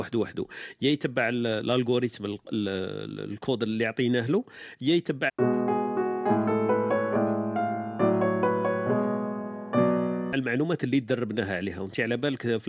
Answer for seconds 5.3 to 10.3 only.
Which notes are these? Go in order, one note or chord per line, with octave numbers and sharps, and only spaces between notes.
B2 G#3 F#4
G#4
F#4
A2 G#3 G#4
A4
B4
C#5
A2 G#3 D5
F5
A2 F#3 D5
C#5
B4
C#5
B2 G#3
B2 F#3 D5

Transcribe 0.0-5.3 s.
وحده وحده. يا يتبع ال- ال algorithme ال- ال- الكود اللي عطيناه له يا يتبع